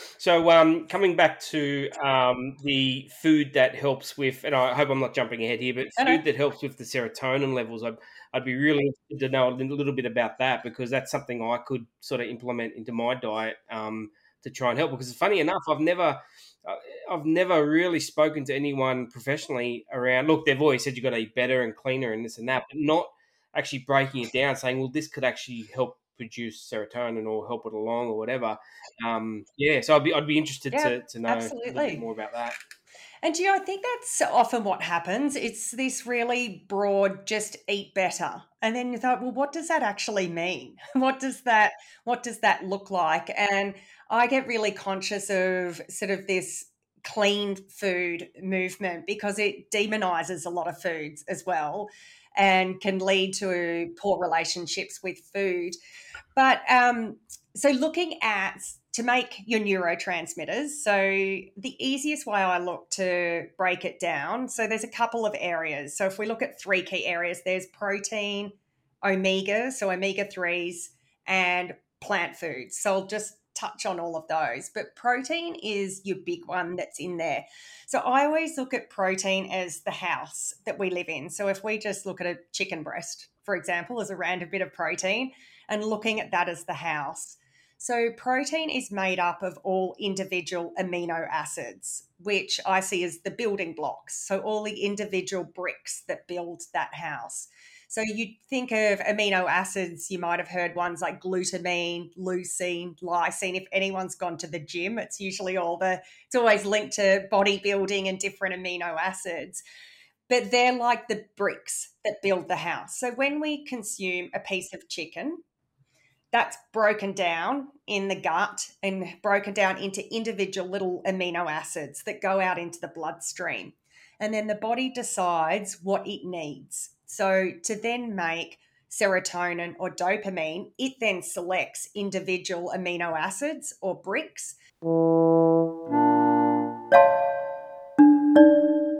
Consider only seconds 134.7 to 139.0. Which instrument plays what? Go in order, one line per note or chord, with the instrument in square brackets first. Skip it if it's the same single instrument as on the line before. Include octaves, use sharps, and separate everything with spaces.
[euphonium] E3
[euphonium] A#2 [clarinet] D4
[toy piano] C#5 D#5 F5 A5 C6
D4
D#4 D5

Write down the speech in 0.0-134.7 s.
So, um, coming back to um, the food that helps with, and I hope I'm not jumping ahead here, but food that helps with the serotonin levels, I'd, I'd be really interested to know a little, little bit about that because that's something I could sort of implement into my diet um, to try and help. Because funny enough, I've never. I've never really spoken to anyone professionally around. Look, they've always said you've got to eat better and cleaner and this and that, but not actually breaking it down, saying, well, this could actually help produce serotonin or help it along or whatever. Um, yeah, so I'd be I'd be interested Yeah, to, to know a little absolutely. bit more about that. And you know, I think that's often what happens. It's this really broad, just eat better. And then you thought, well, what does that actually mean? What does that what does that look like? And I get really conscious of sort of this clean food movement because it demonizes a lot of foods as well and can lead to poor relationships with food. But um, so looking at to make your neurotransmitters. So the easiest way I look to break it down. So there's a couple of areas. So if we look at three key areas, there's protein, omega, so omega threes, and plant foods. So I'll just touch on all of those. But protein is your big one that's in there. So I always look at protein as the house that we live in. So if we just look at a chicken breast, for example, as a random bit of protein, and looking at that as the house. So, protein is made up of all individual amino acids, which I see as the building blocks. So, all the individual bricks that build that house. So, you think of amino acids, you might have heard ones like glutamine, leucine, lysine. If anyone's gone to the gym, it's usually all the, it's always linked to bodybuilding and different amino acids. But they're like the bricks that build the house. So, when we consume a piece of chicken, that's broken down in the gut and broken down into individual little amino acids that go out into the bloodstream. And then the body decides what it needs. So to then make serotonin or dopamine, it then selects individual amino acids or bricks